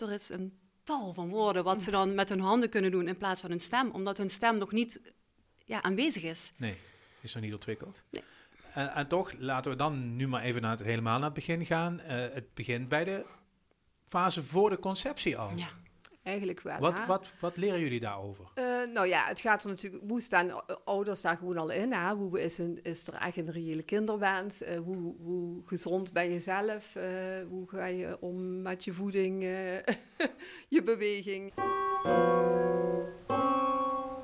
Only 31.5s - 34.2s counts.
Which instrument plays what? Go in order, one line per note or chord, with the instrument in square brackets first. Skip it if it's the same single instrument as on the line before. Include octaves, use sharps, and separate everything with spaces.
[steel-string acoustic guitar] G4 [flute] C#6
[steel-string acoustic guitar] F3 F#3 B3
[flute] C#5
[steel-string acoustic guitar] C4 C#4 [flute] C#6